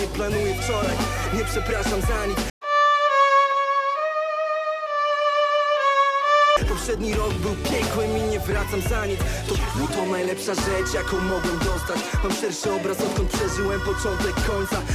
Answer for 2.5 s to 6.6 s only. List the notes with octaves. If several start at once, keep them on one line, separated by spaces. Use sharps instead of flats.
D5
C#5
C#5
D#5
D5
C#5
D5